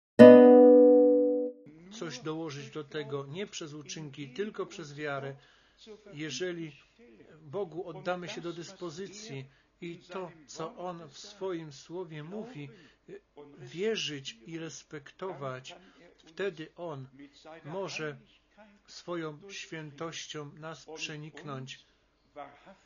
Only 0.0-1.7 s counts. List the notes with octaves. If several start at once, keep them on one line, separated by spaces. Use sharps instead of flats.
B3 D4 D#5